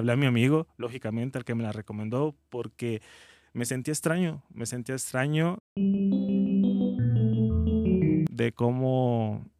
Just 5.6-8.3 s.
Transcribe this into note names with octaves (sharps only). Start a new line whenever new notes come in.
G3
G3
C4
G3
G3
B3
B3
A#2
A3
A3
E2
A3
F#3
D#3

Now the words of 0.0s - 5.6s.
hablé a mi amigo, lógicamente, al que me la recomendó, porque me sentía extraño, me sentía extraño